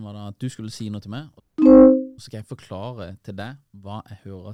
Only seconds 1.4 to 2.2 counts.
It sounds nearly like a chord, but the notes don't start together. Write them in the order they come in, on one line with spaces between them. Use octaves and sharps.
D#4 C4 C5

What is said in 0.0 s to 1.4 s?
var da at du skulle si noe til meg, og